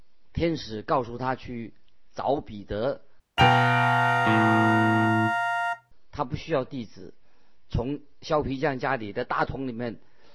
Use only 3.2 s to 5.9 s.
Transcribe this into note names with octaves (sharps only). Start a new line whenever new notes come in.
B2 F5 G5 A#5 F7
A2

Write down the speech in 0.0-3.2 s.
天使告诉他去找彼得，